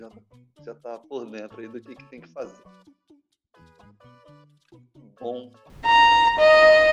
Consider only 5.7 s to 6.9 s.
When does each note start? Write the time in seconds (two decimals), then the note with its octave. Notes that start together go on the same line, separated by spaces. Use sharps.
5.86 A#5
6.39 D#5